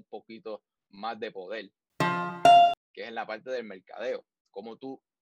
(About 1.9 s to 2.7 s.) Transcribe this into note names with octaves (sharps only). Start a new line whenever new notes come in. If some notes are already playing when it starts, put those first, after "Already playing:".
F3
F5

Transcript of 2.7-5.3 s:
que es en la parte del mercadeo. Como tú,